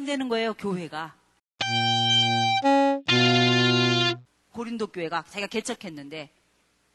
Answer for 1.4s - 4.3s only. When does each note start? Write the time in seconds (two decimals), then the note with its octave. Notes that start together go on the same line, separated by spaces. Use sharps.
1.62 A#2 G5
2.63 C#4
3.10 B2 F4